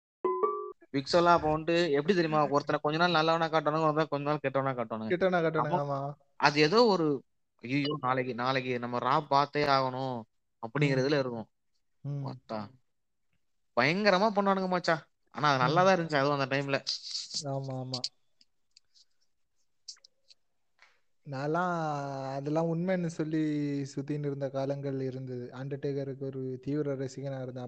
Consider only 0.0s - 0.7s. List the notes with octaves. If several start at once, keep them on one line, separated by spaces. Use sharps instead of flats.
F#4
G#4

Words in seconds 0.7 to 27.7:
பிக்ஸோலாம் அப்ப வந்துட்டு எப்படி தெரியுமா? ஒருத்தனை கொஞ்ச நாள் நல்லவனா காட்டுவானுங்க ஒருத்தனை கொஞ்ச நாள் கெட்டவனா காட்டுவானுங்க. கிட்டனா கட்டணா அப்போ ஆமா. அது ஏதோ ஒரு ஐயோ நாளைக்கு நாளைக்கு நம்ம ரா பார்த்தே ஆகணும் அப்படிங்கறதுல இருக்கும். பயங்கரமா பண்ணுவானுங்க மச்சான். ஆனா அது. நல்லாதான் இருந்துச்சு அதுவும் அந்த டைம்ல ஆமா ஆமா. நான்லாம் அதெல்லாம் உண்மைன்னு சொல்லி சுத்தின்னு இருந்த காலங்கள் இருந்தது. அண்டர்டேக்கருக்கு ஒரு தீவிர ரசிகனா இருந்தேன்.